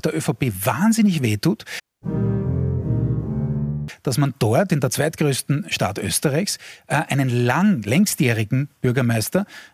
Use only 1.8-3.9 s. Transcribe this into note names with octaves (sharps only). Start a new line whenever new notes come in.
C2 A#2 D#3 G3
F2 C3
C2 A#2 D#3
D2 C3